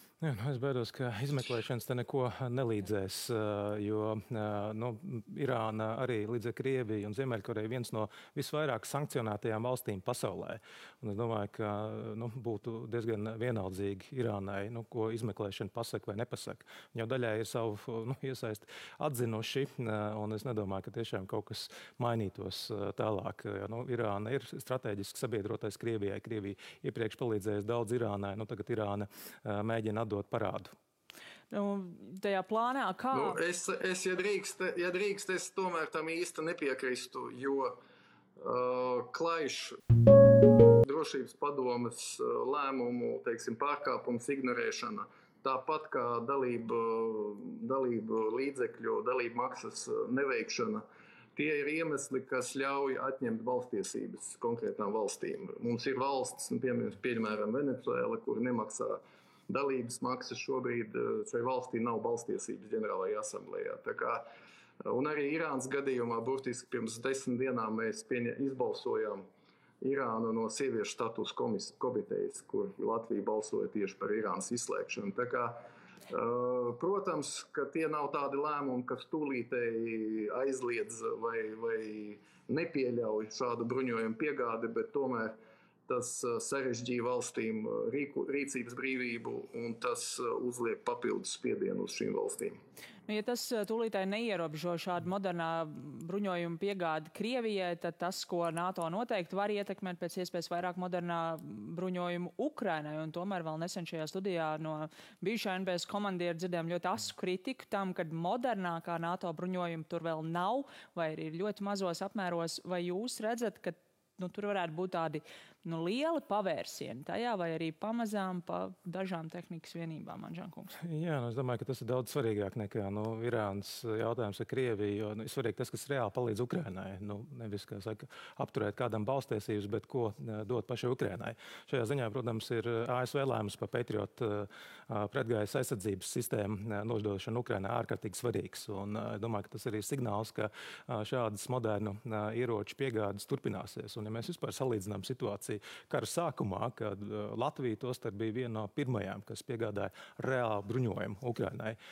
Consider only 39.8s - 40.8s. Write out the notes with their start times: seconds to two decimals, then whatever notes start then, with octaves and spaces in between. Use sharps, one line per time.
39.90 A#2
40.07 G#3 C#5
40.25 A#2
40.42 A#3 G#4
40.59 A#2 A#4